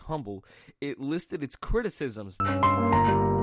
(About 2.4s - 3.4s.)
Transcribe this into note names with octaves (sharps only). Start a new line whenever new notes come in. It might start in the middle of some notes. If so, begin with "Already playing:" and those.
Already playing: G2 E6
C#4
G2 C6
A#3
G1 A#5
G3